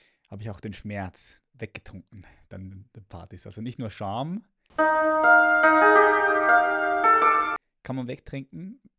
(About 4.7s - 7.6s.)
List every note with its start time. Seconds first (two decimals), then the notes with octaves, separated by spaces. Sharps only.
4.78 D#4
5.23 F5
5.63 D#4
5.81 G#4
5.95 G4
6.49 F5
7.04 A4
7.22 D6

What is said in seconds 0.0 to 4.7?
habe ich auch den Schmerz weggetrunken, dann den Partys. Also nicht nur Scham